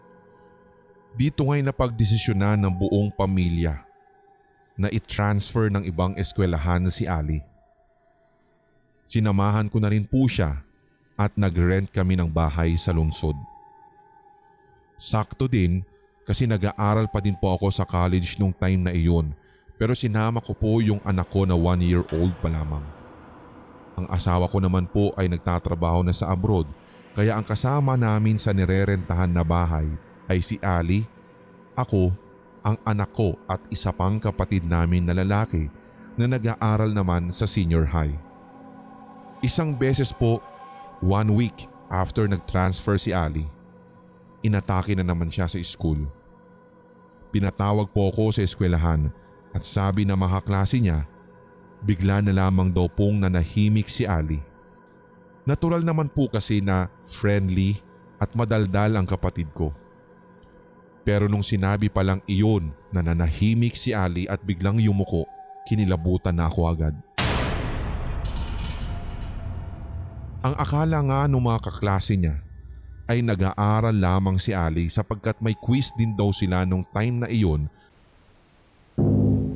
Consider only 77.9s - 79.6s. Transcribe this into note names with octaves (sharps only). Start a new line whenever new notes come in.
G#1 C#2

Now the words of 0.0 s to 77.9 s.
Dito nga'y napagdesisyonan ng buong pamilya na i-transfer ng ibang eskwelahan si Ali. Sinamahan ko na rin po siya at nag-rent kami ng bahay sa lungsod. Sakto din kasi nag-aaral pa din po ako sa college nung time na iyon pero sinama ko po yung anak ko na one year old pa lamang. Ang asawa ko naman po ay nagtatrabaho na sa abroad kaya ang kasama namin sa nirerentahan na bahay ay si Ali, ako ang anak ko at isa pang kapatid namin na lalaki na nag-aaral naman sa senior high. Isang beses po, one week after nag-transfer si Ali, inatake na naman siya sa school. Pinatawag po ako sa eskwelahan at sabi na mga klase niya, bigla na lamang daw pong nanahimik si Ali. Natural naman po kasi na friendly at madaldal ang kapatid ko. Pero nung sinabi pa lang iyon na nanahimik si Ali at biglang yumuko, kinilabutan na ako agad. Ang akala nga ng mga kaklase niya ay nag-aaral lamang si Ali sapagkat may quiz din daw sila nung time na iyon